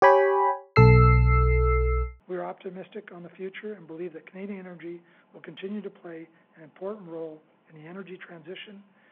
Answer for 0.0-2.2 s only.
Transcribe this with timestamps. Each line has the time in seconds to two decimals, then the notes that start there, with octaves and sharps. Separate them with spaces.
0.02 G4 C#5 G5 G#5 B5
0.76 B1 A4 E6 C7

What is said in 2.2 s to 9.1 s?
We are optimistic on the future and believe that Canadian Energy will continue to play an important role in the energy transition